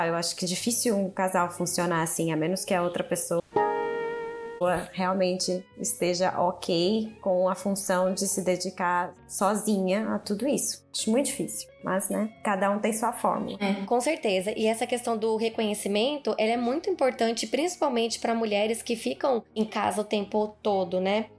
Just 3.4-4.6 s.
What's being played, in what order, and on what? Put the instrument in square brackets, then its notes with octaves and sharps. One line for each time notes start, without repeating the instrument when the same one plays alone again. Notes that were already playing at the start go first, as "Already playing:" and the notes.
[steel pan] G#4 A#5 [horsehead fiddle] A#4